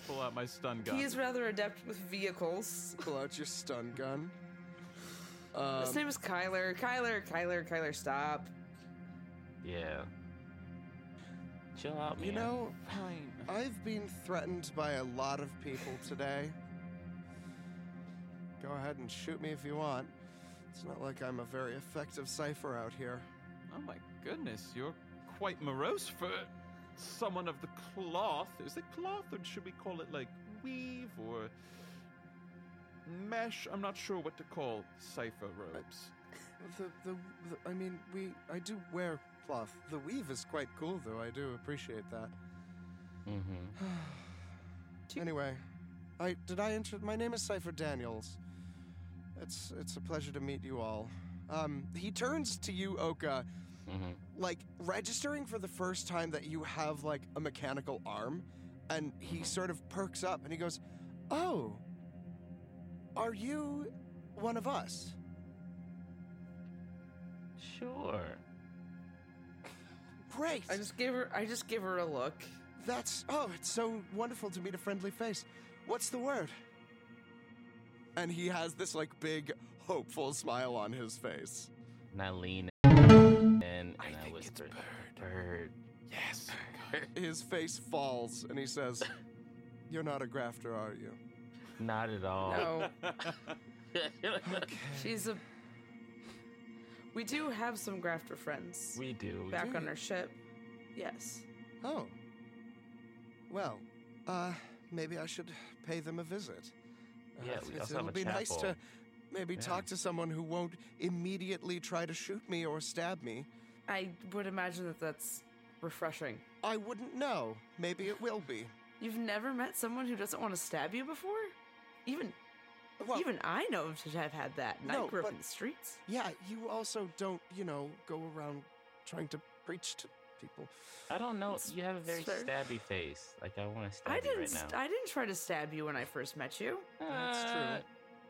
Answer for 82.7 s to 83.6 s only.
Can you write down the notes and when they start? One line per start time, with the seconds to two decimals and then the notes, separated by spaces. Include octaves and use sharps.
82.84 C#3
82.90 D#3
82.97 D3
83.03 A2
83.09 A3